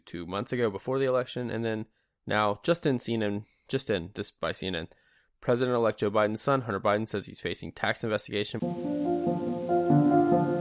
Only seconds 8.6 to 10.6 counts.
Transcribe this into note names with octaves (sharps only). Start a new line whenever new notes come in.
F3
D4
F4
F3
F3
F4
D3
F4
F3